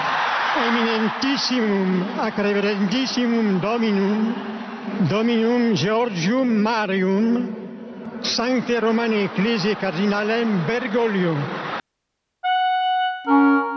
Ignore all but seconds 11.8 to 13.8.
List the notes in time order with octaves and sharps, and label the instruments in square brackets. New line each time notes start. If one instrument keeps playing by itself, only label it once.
[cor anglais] F#5
[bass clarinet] C#4 [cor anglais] A#4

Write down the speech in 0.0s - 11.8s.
Eminentissimum ac dominum Dominum Georgium Marium Sancte Romani Ecclesiae Cardinalem Bergoglio